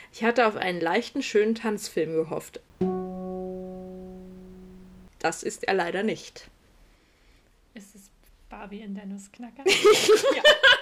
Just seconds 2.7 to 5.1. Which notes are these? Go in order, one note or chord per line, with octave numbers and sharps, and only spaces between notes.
F#3 F#4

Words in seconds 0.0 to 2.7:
Ich hatte auf einen leichten, schönen Tanzfilm gehofft.